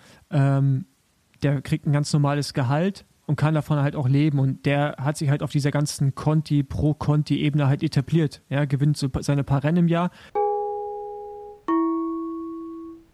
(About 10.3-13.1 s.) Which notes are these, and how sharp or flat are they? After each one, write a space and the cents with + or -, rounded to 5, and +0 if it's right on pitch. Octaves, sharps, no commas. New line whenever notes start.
G#4 +0 B4 -20 G#5 -25
E4 +0 C#6 +0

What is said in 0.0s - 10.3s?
ähm, der kriegt ein ganz normales Gehalt und kann davon halt auch leben. Und der hat sich halt auf dieser ganzen Conti, Pro-Conti-Ebene halt etabliert. Er gewinnt so seine paar Rennen im Jahr